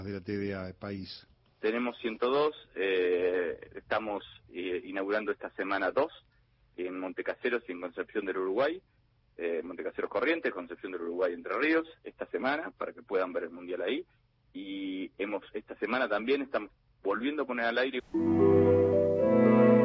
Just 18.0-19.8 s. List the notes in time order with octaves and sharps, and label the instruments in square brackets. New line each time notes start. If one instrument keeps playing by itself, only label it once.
[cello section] G2 E3 B3 [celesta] E4
[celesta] E4
G4
B4
B4
D5
[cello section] B2 A3 E4 [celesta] C5
[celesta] B4
A4
B4